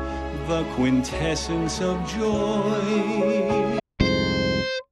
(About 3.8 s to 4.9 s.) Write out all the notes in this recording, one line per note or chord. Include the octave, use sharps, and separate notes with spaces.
C2 F2 G#2 C5